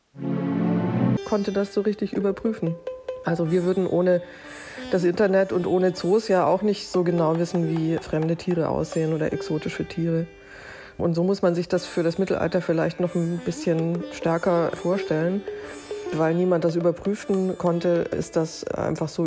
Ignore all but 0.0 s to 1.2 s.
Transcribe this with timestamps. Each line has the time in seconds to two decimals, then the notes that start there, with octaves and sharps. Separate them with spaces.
0.13 C#3 F3 A3 C#4
0.42 A2 F3 A3 D4 F#4
0.71 B2 F#3 A3 C4